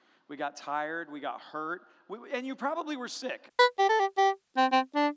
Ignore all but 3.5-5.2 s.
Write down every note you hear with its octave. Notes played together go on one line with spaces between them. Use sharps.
B4
G4
A4
G4
G4
C4
C4
D4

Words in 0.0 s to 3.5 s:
We got tired, we got hurt, we, and you probably were sick.